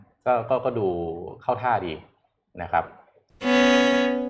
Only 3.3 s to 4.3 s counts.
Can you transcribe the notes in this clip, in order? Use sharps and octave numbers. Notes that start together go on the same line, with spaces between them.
B3 C#4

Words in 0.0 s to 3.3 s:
ก็ก็ก็ดูเข้าท่าดีนะครับ